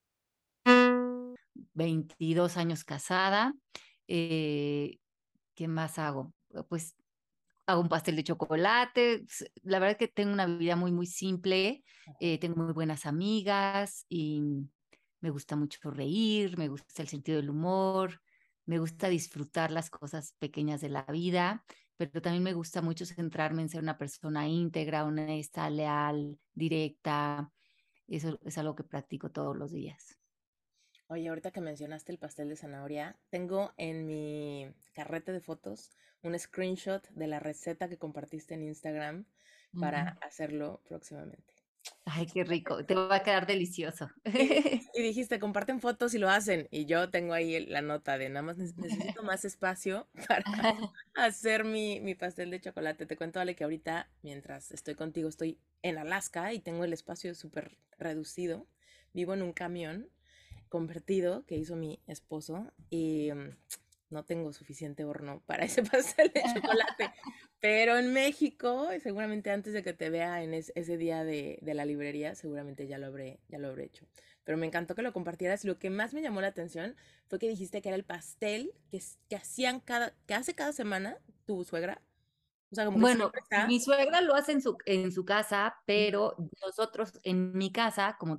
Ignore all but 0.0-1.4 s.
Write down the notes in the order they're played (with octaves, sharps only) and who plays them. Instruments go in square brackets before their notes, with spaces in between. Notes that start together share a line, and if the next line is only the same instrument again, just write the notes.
[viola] B3